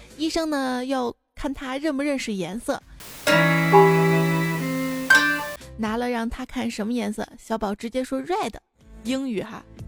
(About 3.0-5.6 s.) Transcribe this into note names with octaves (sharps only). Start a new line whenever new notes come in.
E3 C#4 D#4 E4 D5
G4 G#5 B5
C4
D4 D5 C6 G6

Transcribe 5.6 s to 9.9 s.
拿了让他看什么颜色，小宝直接说 red，英语哈。